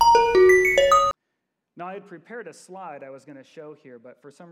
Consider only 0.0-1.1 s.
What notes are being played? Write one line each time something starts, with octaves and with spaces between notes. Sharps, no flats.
A#5
A#4
F#4
B6
C#7
C#5
D#6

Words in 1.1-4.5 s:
Now, I had prepared a slide I was going to show here, but for some